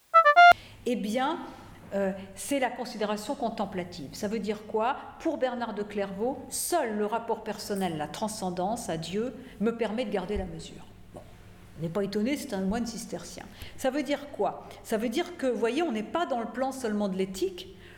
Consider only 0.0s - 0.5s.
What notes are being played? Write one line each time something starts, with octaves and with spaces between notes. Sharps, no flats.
E5
D5
F5